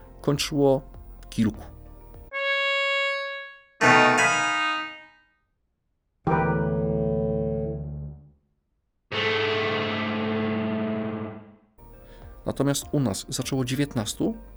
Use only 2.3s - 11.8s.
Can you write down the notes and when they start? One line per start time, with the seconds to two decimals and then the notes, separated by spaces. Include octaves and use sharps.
2.34 C#5
3.81 B2 D#3 A3 D#4
4.18 D#4 F5 G#5 B5
6.27 D2 A2 E3 G#3 B3 G4 A#4 B4
9.12 G#2 A3